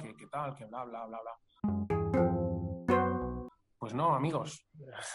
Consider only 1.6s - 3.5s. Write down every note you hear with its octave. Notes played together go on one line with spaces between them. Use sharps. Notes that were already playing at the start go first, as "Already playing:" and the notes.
F#2 G#3
E2 G2 E3 G#4
F3 C4
F#2 B3 F#4 C5
B1